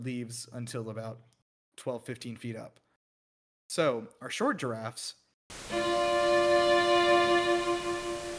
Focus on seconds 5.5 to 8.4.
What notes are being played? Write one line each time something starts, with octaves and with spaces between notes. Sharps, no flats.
F4 D5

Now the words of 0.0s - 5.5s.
leaves until about 12 15 feet up so our short giraffes